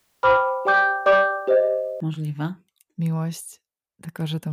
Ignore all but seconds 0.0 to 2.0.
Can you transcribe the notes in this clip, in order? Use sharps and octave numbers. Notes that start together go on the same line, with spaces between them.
C5 G5 B5 D6 F6
G4 D5 G5 D6 G6
G4 D5 G5 D6 G6
G4 C5 D#5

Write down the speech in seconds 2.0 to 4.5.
możliwa. Miłość, tylko że to